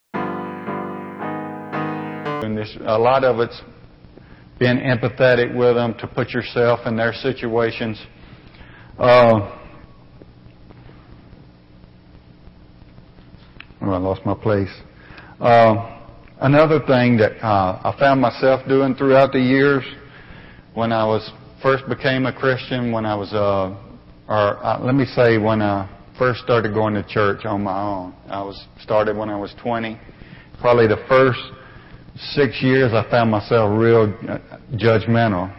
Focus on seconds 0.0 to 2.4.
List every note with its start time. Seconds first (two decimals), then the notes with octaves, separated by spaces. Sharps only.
0.14 G2 D3 F3 B3
0.67 G2 D3 F3 B3
1.19 G#2 D#3 B3 D#4
1.72 G#2 D#3 B3 D#4
2.25 D3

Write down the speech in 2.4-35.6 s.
And this, a lot of it's being empathetic with them to put yourself in their situations. Uh, oh, I lost my place. Uh, another thing that uh, I found myself doing throughout the years when I was first became a Christian, when I was, uh, or uh, let me say, when I first started going to church on my own. I was started when I was 20. Probably the first six years I found myself real uh, judgmental.